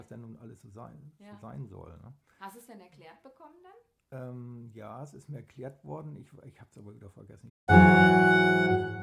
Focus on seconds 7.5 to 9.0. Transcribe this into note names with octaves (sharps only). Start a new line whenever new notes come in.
G#2 E3 F#3 F#5